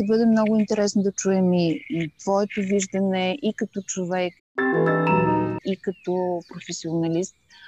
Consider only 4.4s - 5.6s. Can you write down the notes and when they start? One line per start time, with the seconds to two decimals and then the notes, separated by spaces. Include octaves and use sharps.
4.58 C4 G4 E6 A6
4.72 E3 A3 D#4 F4
4.86 D4 D#4 E6 A6
5.07 D#1 F#3 A#5 E7
5.26 D#4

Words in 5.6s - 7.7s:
и като професионалист,